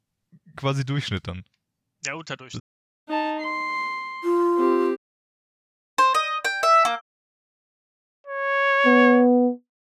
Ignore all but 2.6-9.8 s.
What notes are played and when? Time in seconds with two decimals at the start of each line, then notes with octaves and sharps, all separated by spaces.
3.08 D#4 A5
3.41 C6
4.24 F4
4.57 C4 G4
5.98 C5
6.15 D#5
6.45 G5
6.63 E5
6.85 A#3
8.27 C#5
8.86 B3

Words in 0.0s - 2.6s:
quasi Durchschnitt dann. Ja, Unterdurchschnitt.